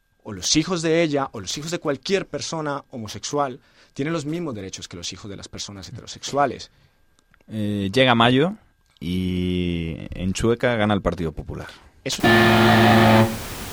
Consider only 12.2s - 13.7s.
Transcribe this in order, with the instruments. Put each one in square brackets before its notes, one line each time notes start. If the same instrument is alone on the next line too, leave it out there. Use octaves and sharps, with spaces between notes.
[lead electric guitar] A2 F4